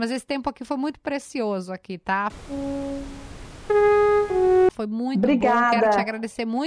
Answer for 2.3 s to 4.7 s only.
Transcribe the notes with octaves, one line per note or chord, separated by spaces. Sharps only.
C#4
G#4
F#4